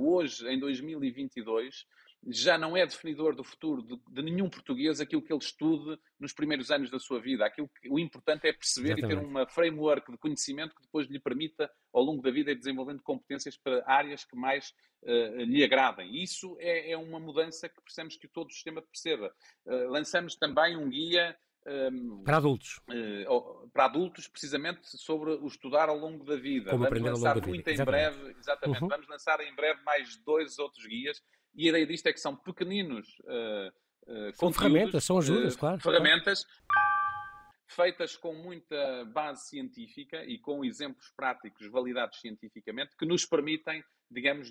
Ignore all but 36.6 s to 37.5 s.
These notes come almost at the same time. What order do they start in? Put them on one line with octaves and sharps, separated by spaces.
D6 G6 G#5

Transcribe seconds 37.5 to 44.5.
feitas com muita base científica e com exemplos práticos validados cientificamente que nos permitem, digamos,